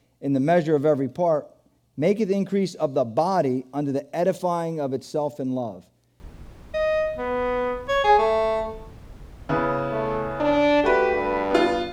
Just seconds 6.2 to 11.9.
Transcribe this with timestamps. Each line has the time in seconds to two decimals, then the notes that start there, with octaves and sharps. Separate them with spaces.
6.74 D#5
7.17 B3
7.89 C#5
8.04 G#4
8.19 A3
9.49 C#3 B3 E4
9.92 A3
10.40 D4
10.84 A3 F#4 G4 B4
11.12 G2
11.51 B3 F4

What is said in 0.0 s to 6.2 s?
in the measure of every part, maketh increase of the body unto the edifying of itself in love.